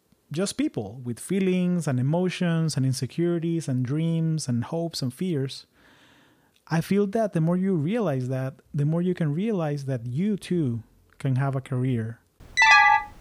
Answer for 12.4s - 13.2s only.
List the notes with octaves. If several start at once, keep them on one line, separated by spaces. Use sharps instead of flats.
G#5 A5 D6 B6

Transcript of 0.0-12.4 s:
just people with feelings and emotions and insecurities and dreams and hopes and fears. I feel that the more you realize that, the more you can realize that you too can have a career